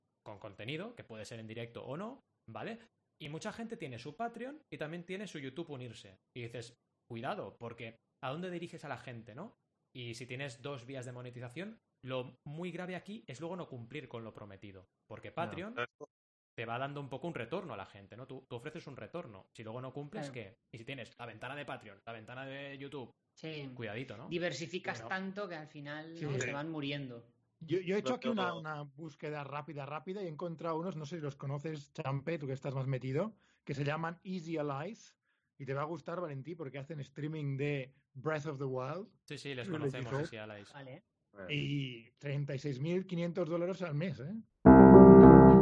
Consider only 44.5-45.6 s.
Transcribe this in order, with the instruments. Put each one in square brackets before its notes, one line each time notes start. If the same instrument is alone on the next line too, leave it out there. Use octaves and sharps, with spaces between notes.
[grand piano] C2 [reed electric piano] G3
[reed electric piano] G3
F#3
[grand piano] G3
[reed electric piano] E3
[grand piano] C2
[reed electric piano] E3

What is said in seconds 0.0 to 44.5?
con contenido, que puede ser en directo o no, ¿vale? Y mucha gente tiene su Patreon y también tiene su YouTube Unirse. Y dices, cuidado, porque ¿a dónde diriges a la gente, no? Y si tienes dos vías de monetización, lo muy grave aquí es luego no cumplir con lo prometido. Porque Patreon te va dando un poco un retorno a la gente, ¿no? Tú, tú ofreces un retorno. Si luego no cumples, Claro. ¿qué? Y si tienes la ventana de Patreon, la ventana de YouTube, Sí. cuidadito, ¿no? Diversificas Bueno. tanto que al final Sí, ¿no? sí. se van muriendo. Yo, yo he hecho aquí una búsqueda rápida, rápida y he encontrado unos, no sé si los conoces, Champe, tú que estás más metido, que se llaman Easy Allies. Y te va a gustar, Valentí, porque hacen streaming de Breath of the Wild Sí, sí, les conocemos, así, Alais. Vale. Eh, y 36.500 dólares al mes, ¿eh?